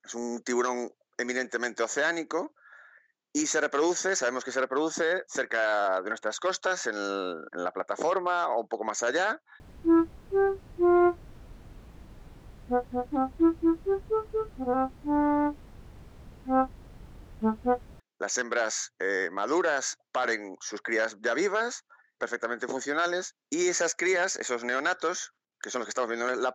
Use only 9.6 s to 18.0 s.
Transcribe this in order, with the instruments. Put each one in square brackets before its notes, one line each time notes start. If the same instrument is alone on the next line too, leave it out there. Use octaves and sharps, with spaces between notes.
[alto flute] E4
G4
F4
B3
B3
D4
C4
E4
E4
G4
A4
A4
C4
B3
C4
D4
C4
A3
B3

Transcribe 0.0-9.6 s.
Es un tiburón eminentemente oceánico, y se reproduce, sabemos que se reproduce cerca de nuestras costas, en, la plataforma o un poco más allá.